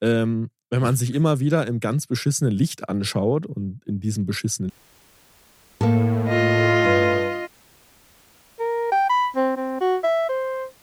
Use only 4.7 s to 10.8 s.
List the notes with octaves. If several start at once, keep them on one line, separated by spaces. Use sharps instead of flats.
A2 A#3 A4
F4 D#5
G2
A#4
G5
B5
C4
C4
F#4
E5
C5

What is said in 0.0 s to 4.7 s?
ähm, wenn man sich immer wieder im ganz beschissenen Licht anschaut und in diesem beschissenen